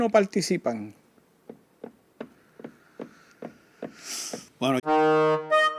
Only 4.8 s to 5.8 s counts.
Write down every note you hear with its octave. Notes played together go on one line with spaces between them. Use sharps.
D#3
D#5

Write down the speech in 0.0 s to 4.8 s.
no participan? Bueno,